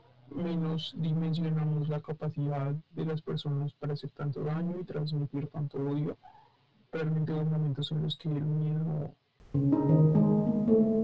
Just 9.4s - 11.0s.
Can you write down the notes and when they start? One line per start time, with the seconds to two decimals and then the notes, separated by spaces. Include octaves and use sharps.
9.54 C#3
9.72 D#4
9.89 D#3
10.15 G#3
10.47 A#3
10.68 A3